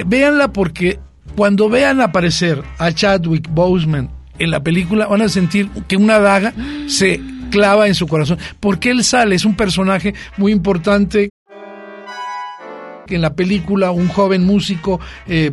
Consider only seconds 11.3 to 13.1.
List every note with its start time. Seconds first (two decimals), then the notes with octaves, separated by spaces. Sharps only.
11.49 G3 G#3 E4 F#4 G4
12.07 F#5 G#5 B5
12.59 F3 A3 B3 C#4 D4 F#4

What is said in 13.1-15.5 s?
en la película, un joven músico eh,